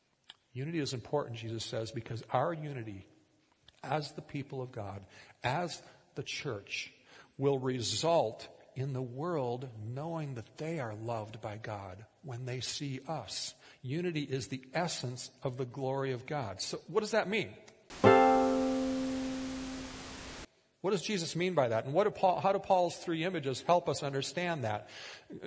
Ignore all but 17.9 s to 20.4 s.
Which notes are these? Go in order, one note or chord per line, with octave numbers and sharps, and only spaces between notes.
C4 G4 A4 F5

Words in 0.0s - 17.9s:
Unity is important, Jesus says, because our unity as the people of God, as the church, will result in the world knowing that they are loved by God when they see us. Unity is the essence of the glory of God. So, what does that mean?